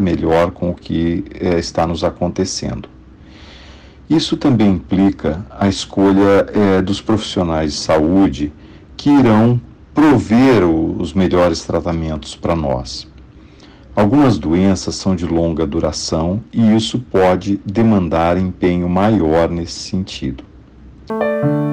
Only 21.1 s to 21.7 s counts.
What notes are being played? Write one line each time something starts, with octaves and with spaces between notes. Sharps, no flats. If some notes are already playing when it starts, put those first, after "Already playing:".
Already playing: A3
D5
D3